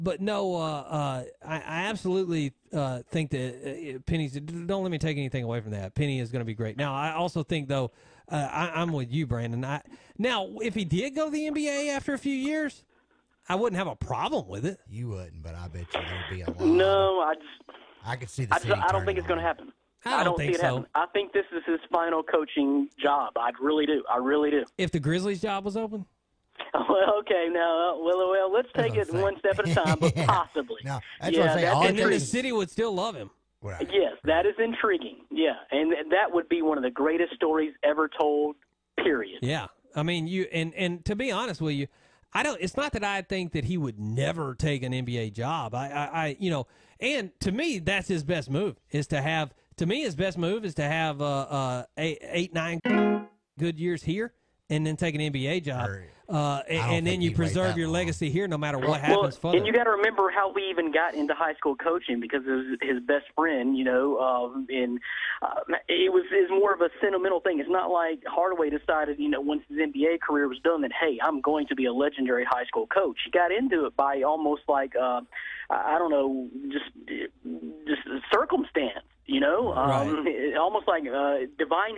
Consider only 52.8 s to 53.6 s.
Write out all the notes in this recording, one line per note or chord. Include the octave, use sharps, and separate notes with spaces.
G#3 B3 F4 G#4